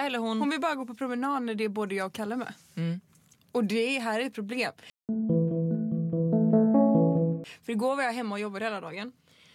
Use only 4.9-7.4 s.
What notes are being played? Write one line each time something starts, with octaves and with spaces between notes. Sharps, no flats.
A3
E3
E3
A3
E3
E3
A3
A3
C#4
E3
E3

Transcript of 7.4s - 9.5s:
För igår var jag hemma och jobbade hela dagen.